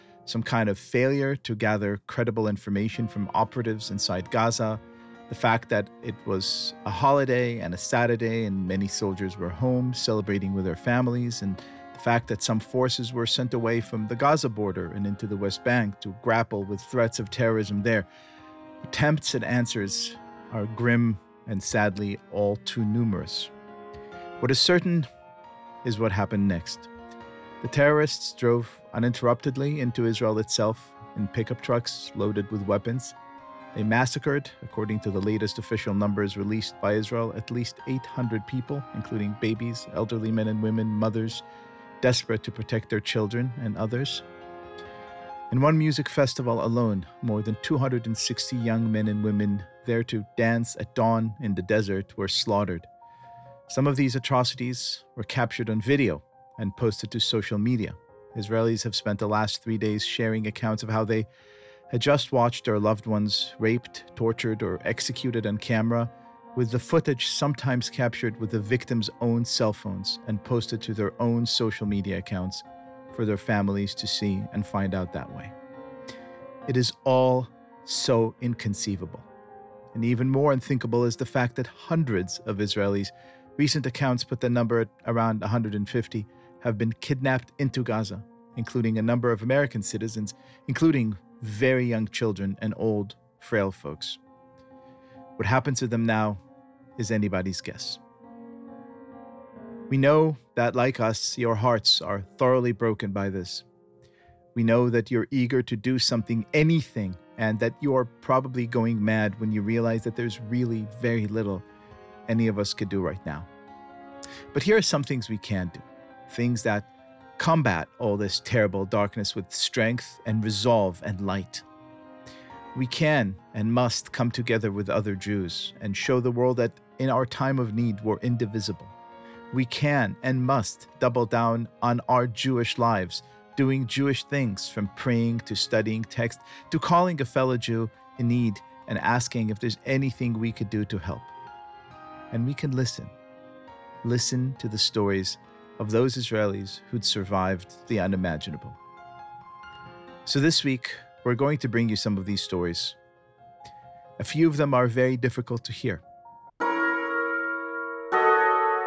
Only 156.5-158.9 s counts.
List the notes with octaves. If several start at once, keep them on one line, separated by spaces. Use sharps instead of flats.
E4 A#4 C#5
F#4 A4 C#5 D#5